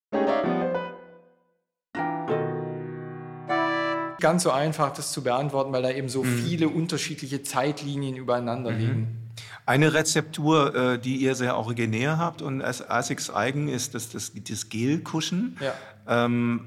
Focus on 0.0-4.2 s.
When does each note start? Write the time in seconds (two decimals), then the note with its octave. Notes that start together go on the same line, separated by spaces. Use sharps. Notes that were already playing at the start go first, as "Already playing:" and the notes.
0.12 G#3 A3 C#4 D#4 G4 G#4
0.27 D#4 C#5 D5 E5 F5
0.44 F3 G3 B3
0.61 C5
0.75 B4
1.95 E3 D4 F4 G5 A#5 A#6
2.28 B2 D#3 F4 A4 D#5
3.49 E4 D5 F#5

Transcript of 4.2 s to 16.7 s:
ganz so einfach, das zu beantworten, weil da eben so mhm. viele unterschiedliche Zeitlinien übereinander mhm. liegen. Eine Rezeptur, äh, die ihr sehr originär habt und als Asics eigen ist das, das, das Gelkuschen. Ja. Ähm,